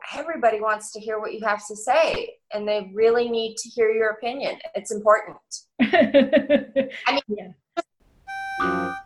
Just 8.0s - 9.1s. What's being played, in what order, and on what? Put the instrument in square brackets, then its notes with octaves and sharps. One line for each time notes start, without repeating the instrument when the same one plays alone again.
[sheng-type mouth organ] G5
[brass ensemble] F#2 F3 [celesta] D6 D#6 F#6